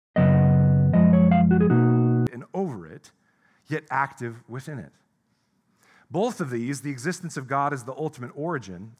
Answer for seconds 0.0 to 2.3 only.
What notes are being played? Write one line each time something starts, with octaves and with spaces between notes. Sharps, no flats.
F#2 C#3 F#3 B3 D#5
F#2 F3 G#3 D#5
C#5
F5
F#4
G#4
B2 A#3 D#4 F#4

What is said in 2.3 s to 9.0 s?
and over it, yet active within it. Both of these, the existence of God as the ultimate origin